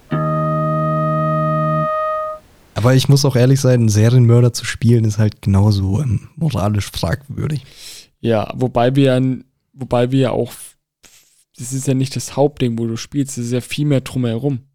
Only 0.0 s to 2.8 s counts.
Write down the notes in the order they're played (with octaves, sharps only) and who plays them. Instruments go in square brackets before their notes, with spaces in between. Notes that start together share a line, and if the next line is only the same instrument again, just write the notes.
[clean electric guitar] D#2 [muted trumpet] D#5